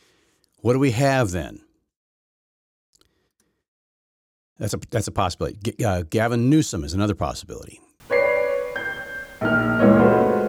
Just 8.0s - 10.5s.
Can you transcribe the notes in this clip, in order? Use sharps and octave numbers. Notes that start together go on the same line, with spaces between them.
B4 C#5 D5 C7
G6
A#1 D#3 F6
F#1 C#2 A#2 E3 C#5 D#5
G#3 A3 F4 F#4 B4 C5